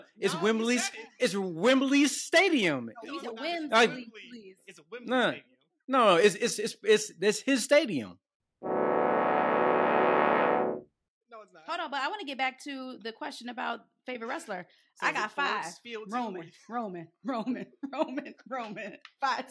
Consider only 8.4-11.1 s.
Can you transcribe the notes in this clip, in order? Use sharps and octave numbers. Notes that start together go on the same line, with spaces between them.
A1 D2 B2 F#3